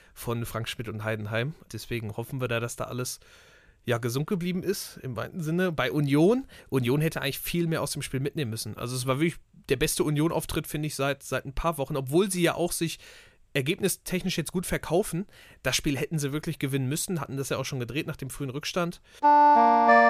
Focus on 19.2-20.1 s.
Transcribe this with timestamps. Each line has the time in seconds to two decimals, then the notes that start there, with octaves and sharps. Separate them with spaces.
19.23 D4
19.56 A#3
19.88 D5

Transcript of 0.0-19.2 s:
von Frank Schmidt und Heidenheim. Deswegen hoffen wir da, dass da alles ja, gesund geblieben ist, im weiten Sinne. Bei Union, Union hätte eigentlich viel mehr aus dem Spiel mitnehmen müssen. Also es war wirklich der beste Union-Auftritt, finde ich, seit, seit ein paar Wochen, obwohl sie ja auch sich ergebnistechnisch jetzt gut verkaufen. Das Spiel hätten sie wirklich gewinnen müssen, hatten das ja auch schon gedreht nach dem frühen Rückstand.